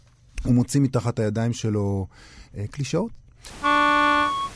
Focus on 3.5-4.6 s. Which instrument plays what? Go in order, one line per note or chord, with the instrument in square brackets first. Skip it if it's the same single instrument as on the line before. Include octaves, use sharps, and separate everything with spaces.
[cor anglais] D4 [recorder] C#6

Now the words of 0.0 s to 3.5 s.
הוא מוציא מתחת הידיים שלו אה, קלישאות.